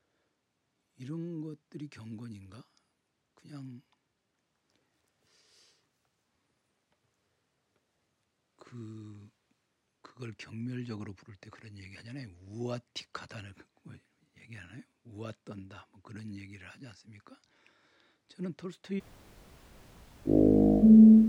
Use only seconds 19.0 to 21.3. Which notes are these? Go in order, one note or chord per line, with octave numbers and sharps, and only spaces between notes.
G#1
A3